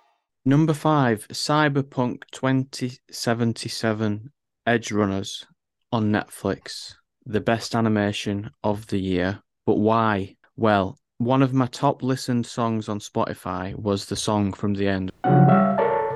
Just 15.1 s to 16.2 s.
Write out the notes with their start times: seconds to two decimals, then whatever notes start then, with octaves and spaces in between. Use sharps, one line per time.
15.24 C#3 F3 F#3 C#4 D4 F#5
15.47 G3 C#5 E5 F5
15.78 A4 A#4 C#5 D5 A5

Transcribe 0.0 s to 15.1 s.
Number five, Cyberpunk 2077 Edge Runners on Netflix. The best animation of the year. But why? Well, one of my top listened songs on Spotify was the song from the end